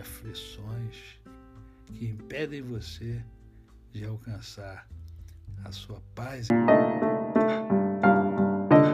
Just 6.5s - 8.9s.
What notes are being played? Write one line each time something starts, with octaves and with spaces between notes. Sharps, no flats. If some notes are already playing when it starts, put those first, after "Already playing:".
Already playing: A#2
A3 D#5
A3
A3
G2
G2 F5
G2
D3 D#5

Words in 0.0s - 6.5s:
aflições que impedem você de alcançar a sua paz